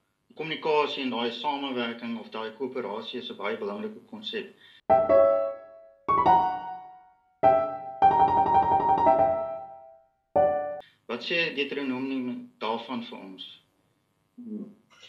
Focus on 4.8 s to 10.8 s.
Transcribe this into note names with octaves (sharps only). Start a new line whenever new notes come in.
E5 G5
C#5 E5
C#6
B5
F#5 A#5
E5 G5
G5
A#5
G5
A#5
G5
A#5
G5
A#5
G5
A#5
G5
A#5
E5 G5
E5 G5
D5 F#5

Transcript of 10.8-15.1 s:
Wat sê Deuteronomium daarvan vir ons? Hmm.